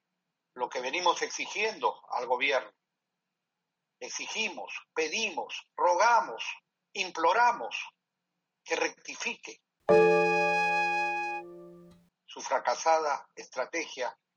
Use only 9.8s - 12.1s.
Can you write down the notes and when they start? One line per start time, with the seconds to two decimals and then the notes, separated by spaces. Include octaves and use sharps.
9.89 F3 A4 D5 G#5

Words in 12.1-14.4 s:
su fracasada estrategia